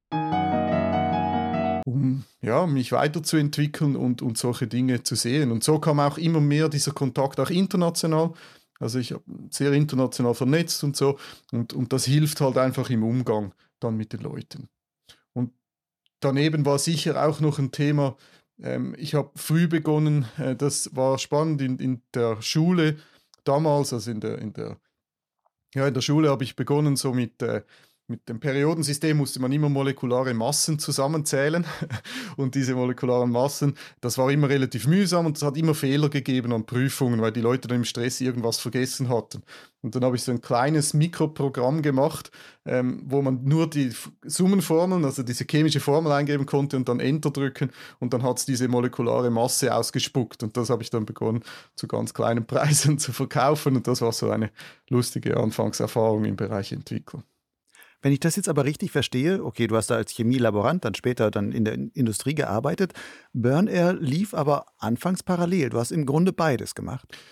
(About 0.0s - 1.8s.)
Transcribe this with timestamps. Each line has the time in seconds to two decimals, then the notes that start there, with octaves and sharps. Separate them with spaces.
0.12 D#3 G#5
0.32 F#2 F#5
0.52 A#3 D#5
0.67 D#5
0.72 F#2 E5
0.92 D#3 F#5
1.12 F#2 G#5
1.33 A#3 F#5
1.52 F#2 E5
1.64 F#5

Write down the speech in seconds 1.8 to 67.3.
um ja, mich weiterzuentwickeln und, und solche Dinge zu sehen. Und so kam auch immer mehr dieser Kontakt auch international. Also ich sehr international vernetzt und so. Und, und das hilft halt einfach im Umgang dann mit den Leuten. Und daneben war sicher auch noch ein Thema, ähm, ich habe früh begonnen, äh, das war spannend in, in der Schule, damals, also in der, in der, ja, in der Schule habe ich begonnen so mit äh, mit dem Periodensystem musste man immer molekulare Massen zusammenzählen und diese molekularen Massen, das war immer relativ mühsam und es hat immer Fehler gegeben an Prüfungen, weil die Leute dann im Stress irgendwas vergessen hatten. Und dann habe ich so ein kleines Mikroprogramm gemacht, ähm, wo man nur die Summenformeln, also diese chemische Formel eingeben konnte und dann Enter drücken und dann hat es diese molekulare Masse ausgespuckt und das habe ich dann begonnen zu ganz kleinen Preisen zu verkaufen und das war so eine lustige Anfangserfahrung im Bereich Entwicklung. Wenn ich das jetzt aber richtig verstehe, okay, du hast da als Chemielaborant dann später dann in der Industrie gearbeitet. Burn Air lief aber anfangs parallel. Du hast im Grunde beides gemacht.